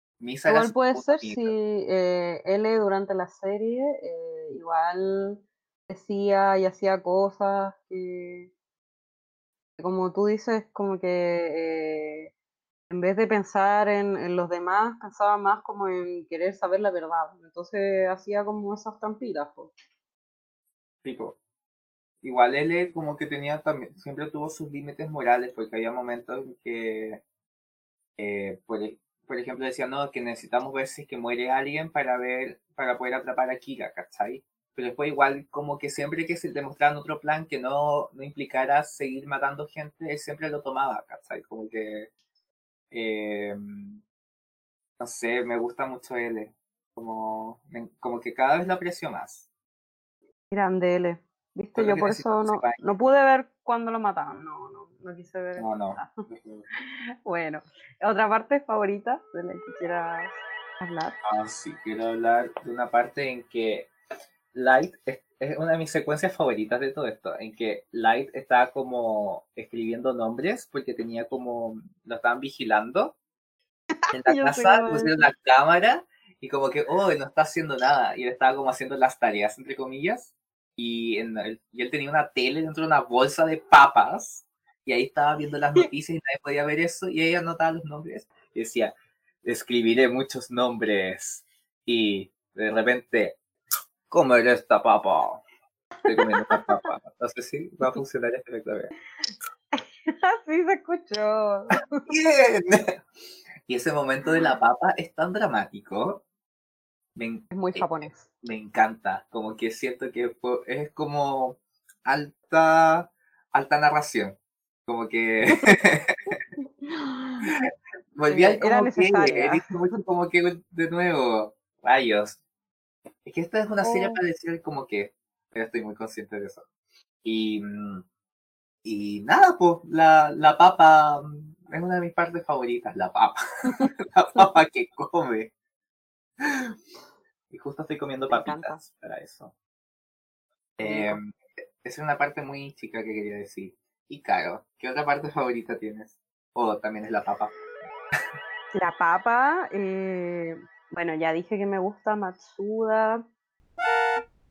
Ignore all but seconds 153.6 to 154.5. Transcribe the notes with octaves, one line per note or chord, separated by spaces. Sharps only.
A#4 F5 F#5 A5